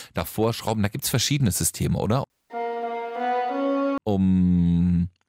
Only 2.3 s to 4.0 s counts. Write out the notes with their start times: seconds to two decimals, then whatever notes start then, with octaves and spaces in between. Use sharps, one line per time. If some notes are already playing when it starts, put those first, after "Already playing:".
2.52 A#3
2.85 A#3
3.18 B3
3.52 C#4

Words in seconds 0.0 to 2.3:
davor schrauben. Da gibt's verschiedene Systeme, oder?